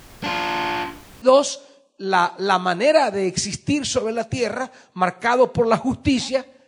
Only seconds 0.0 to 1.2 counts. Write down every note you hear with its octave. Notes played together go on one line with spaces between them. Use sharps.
D4 F4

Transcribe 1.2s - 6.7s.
dos, la, la manera de existir sobre la tierra marcado por la justicia,